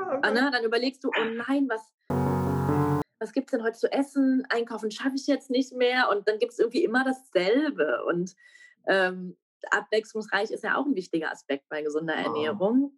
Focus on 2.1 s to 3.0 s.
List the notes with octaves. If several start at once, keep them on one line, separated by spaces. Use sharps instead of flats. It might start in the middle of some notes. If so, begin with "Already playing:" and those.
Already playing: F#2 C#3 B3
F#2
C#3
D3